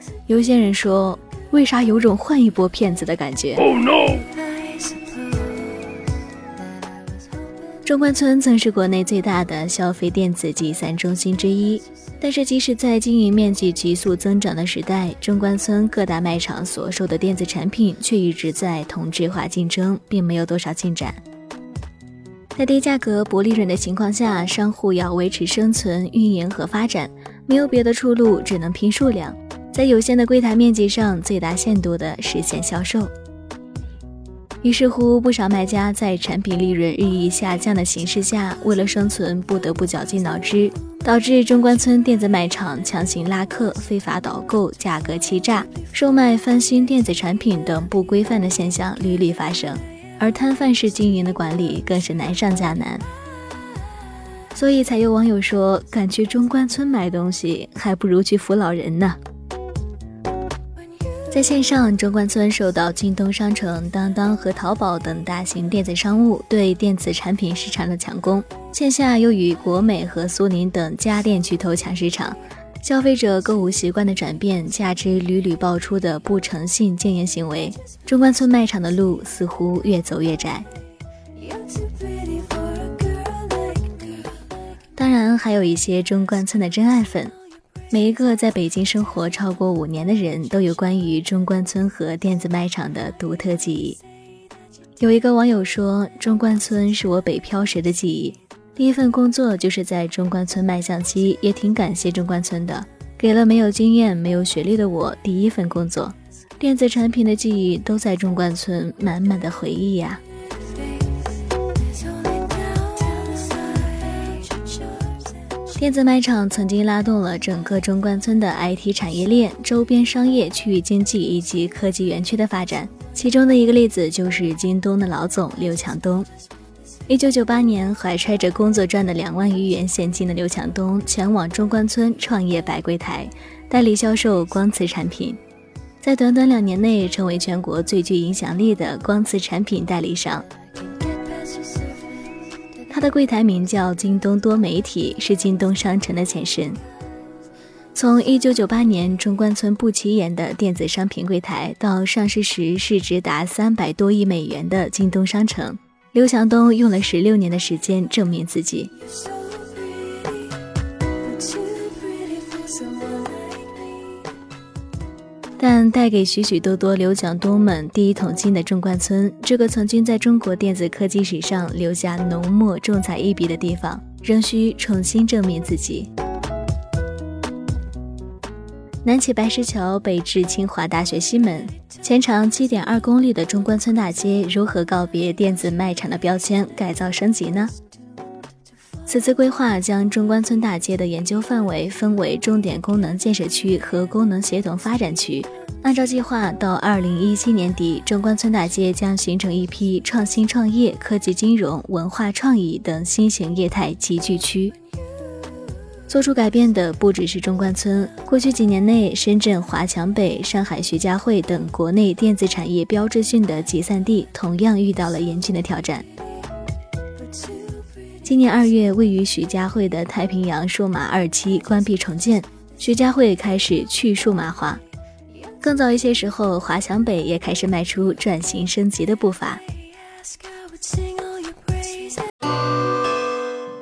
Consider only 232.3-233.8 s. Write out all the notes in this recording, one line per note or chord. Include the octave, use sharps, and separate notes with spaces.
B1 B2 B3 D4 C5 D6
A4 E5 G#5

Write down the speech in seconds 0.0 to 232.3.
有些人说，为啥有种换一波骗子的感觉？中关村曾是国内最大的消费电子集散中心之一。但是，即使在经营面积急速增长的时代，中关村各大卖场所售的电子产品却一直在同质化竞争，并没有多少进展。在低价格、薄利润的情况下，商户要维持生存、运营和发展，没有别的出路，只能拼数量，在有限的柜台面积上最大限度地实现销售。于是乎，不少卖家在产品利润日益下降的形势下，为了生存，不得不绞尽脑汁。导致中关村电子卖场强行拉客、非法导购、价格欺诈、售卖翻新电子产品等不规范的现象屡屡发生，而摊贩式经营的管理更是难上加难。所以才有网友说：“敢去中关村买东西，还不如去扶老人呢。”在线上，中关村受到京东商城、当当和淘宝等大型电子商务对电子产品市场的抢攻；线下又与国美和苏宁等家电巨头抢市场。消费者购物习惯的转变，加之屡屡爆出的不诚信经营行为，中关村卖场的路似乎越走越窄。当然，还有一些中关村的真爱粉。每一个在北京生活超过五年的人都有关于中关村和电子卖场的独特记忆。有一个网友说：“中关村是我北漂时的记忆，第一份工作就是在中关村卖相机，也挺感谢中关村的，给了没有经验、没有学历的我第一份工作。电子产品的记忆都在中关村，满满的回忆呀。” 电子卖场曾经拉动了整个中关村的 IT 产业链、周边商业、区域经济以及科技园区的发展。其中的一个例子就是京东的老总刘强东。一九九八年，怀揣着工作赚的两万余元现金的刘强东，前往中关村创业摆柜台，代理销售光磁产品，在短短两年内成为全国最具影响力的光磁产品代理商。他的柜台名叫京东多媒体，是京东商城的前身。从1998年中关村不起眼的电子商品柜台，到上市时市值达三百多亿美元的京东商城，刘强东用了十六年的时间证明自己。但带给许许多多刘强东们第一桶金的中关村，这个曾经在中国电子科技史上留下浓墨重彩一笔的地方，仍需重新证明自己。南起白石桥，北至清华大学西门，全长七点二公里的中关村大街如何告别电子卖场的标签，改造升级呢？此次规划将中关村大街的研究范围分为重点功能建设区和功能协同发展区。按照计划，到二零一七年底，中关村大街将形成一批创新创业、科技金融、文化创意等新型业态集聚区。做出改变的不只是中关村。过去几年内，深圳华强北、上海徐家汇等国内电子产业标志性的集散地，同样遇到了严峻的挑战。今年二月，位于徐家汇的太平洋数码二期关闭重建，徐家汇开始去数码化。更早一些时候，华强北也开始迈出转型升级的步伐。